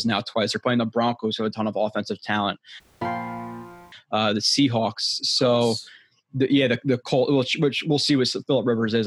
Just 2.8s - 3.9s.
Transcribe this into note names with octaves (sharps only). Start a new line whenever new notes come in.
A#2 F3 F4 F5 G5 B5 C6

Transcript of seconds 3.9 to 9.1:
uh, the Seahawks. So the, yeah, the, the Colt, which, which we'll see what Philip Rivers is.